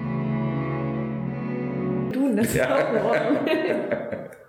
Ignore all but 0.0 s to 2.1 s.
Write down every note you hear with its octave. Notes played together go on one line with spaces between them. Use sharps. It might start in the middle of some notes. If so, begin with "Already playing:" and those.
Already playing: D2 C#3 E3 B3
C#4
D2 C#3 F#3 B3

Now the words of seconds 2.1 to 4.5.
Duden, das ist ja. auch in Ordnung.